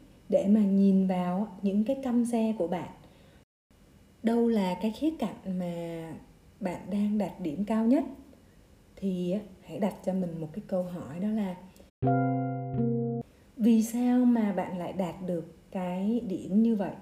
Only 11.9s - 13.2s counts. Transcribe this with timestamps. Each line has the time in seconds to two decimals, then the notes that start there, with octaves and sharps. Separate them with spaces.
12.02 C3 C4 B4 F5
12.74 C3 A#3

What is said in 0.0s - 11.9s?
để mà nhìn vào những cái căm xe của bạn. Đâu là cái khía cạnh mà bạn đang đạt điểm cao nhất, thì hãy đặt cho mình một cái câu hỏi đó là,